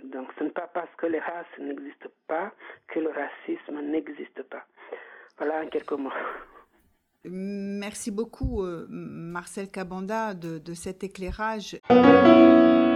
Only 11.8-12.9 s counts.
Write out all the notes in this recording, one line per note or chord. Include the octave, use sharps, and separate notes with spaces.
B3
C#4
B3
E4